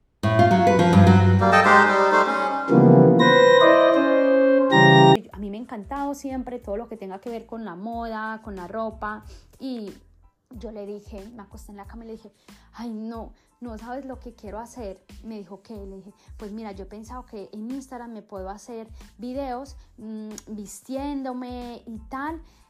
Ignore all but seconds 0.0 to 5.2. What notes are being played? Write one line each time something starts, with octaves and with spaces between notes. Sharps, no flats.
A2
F4
F#3
B4
F3
G2
F#3
G3 A#3
A4 D#5 G5 A5
G#3 D#4 G4 C5
G3 D#4
G3 A3 D#4 C5
C#4
C#3 E3 F3 G3 A#3 B3
B4 C5 A#6
E4 C5 D5 D#5
C#4 C5
C#3 E3 G3 G4 A#5 A#6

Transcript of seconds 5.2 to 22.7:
Y a mí me ha encantado siempre todo lo que tenga que ver con la moda, con la ropa. Y yo le dije, me acosté en la cama y le dije, ay no, no sabes lo que quiero hacer. Me dijo que, le dije, pues mira, yo he pensado que en Instagram me puedo hacer videos mm, vistiéndome y tal